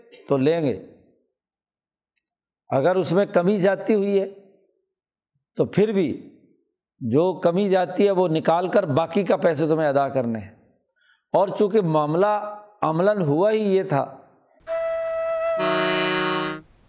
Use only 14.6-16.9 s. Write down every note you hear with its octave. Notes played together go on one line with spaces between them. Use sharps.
E5
D#3 F#3